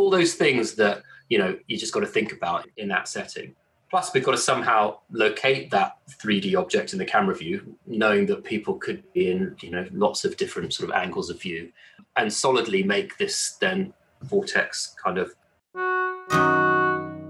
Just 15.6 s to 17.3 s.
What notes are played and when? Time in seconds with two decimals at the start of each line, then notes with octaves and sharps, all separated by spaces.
15.76 F#4
16.30 F#2 D#3 F#4 D#5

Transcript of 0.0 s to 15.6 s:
All those things that, you know, you just got to think about in that setting. Plus, we've got to somehow locate that 3D object in the camera view, knowing that people could be in, you know, lots of different sort of angles of view, and solidly make this then vortex kind of